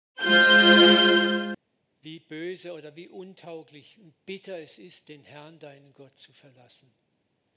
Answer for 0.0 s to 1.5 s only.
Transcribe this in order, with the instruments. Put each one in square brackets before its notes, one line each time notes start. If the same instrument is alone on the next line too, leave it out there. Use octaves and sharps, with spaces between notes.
[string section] G#3 F4 C5 G6